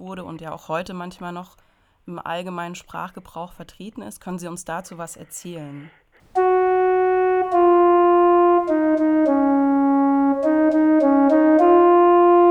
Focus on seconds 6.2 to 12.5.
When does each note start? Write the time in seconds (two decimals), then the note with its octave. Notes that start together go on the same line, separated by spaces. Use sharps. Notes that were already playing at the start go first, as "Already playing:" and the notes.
6.36 F#4
7.53 F4
8.68 D#4
8.98 D#4
9.27 C#4
10.43 D#4
10.72 D#4
11.01 C#4
11.30 D#4
11.60 F4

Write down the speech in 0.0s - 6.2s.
wurde und ja auch heute manchmal noch im allgemeinen Sprachgebrauch vertreten ist, können Sie uns dazu was erzählen?